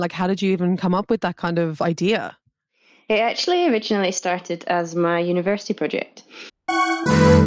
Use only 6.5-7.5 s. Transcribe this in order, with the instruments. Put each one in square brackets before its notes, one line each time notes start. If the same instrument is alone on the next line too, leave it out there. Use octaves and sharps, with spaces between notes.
[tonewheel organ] E4 G5 [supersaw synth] F#5 C#6
[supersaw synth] F2 B4 [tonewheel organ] D#3 G3 A3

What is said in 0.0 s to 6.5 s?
Like, how did you even come up with that kind of idea? It actually originally started as my university project.